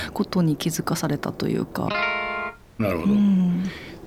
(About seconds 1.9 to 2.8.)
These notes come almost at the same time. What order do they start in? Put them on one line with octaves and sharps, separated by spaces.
G#3 F4 A3 A#4